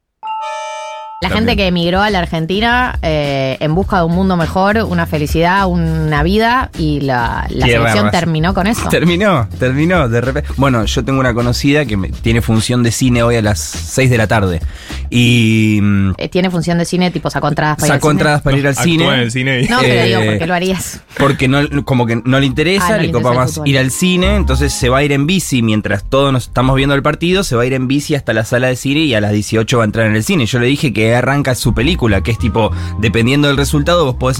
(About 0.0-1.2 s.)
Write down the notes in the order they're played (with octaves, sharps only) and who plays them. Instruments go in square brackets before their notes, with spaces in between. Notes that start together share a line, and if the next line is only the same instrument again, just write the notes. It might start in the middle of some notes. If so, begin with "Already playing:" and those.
[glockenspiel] A5 E6 F7
[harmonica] D5 D#5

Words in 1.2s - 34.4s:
La también. gente que emigró a la Argentina eh, en busca de un mundo mejor, una felicidad, una vida, y la, la Terminó con eso. Terminó, terminó, de repente. Bueno, yo tengo una conocida que me- tiene función de cine hoy a las 6 de la tarde. Y. mm, Eh, tiene función de cine, tipo sacó entradas para ir al cine. entradas para ir al cine. en el cine. No, pero Eh, digo, ¿por qué lo harías? Porque no, como que no le interesa, Ah, no le le copa más ir al cine, entonces se va a ir en bici mientras todos nos estamos viendo el partido, se va a ir en bici hasta la sala de cine y a las 18 va a entrar en el cine. Yo le dije que arranca su película, que es tipo, dependiendo del resultado, vos podés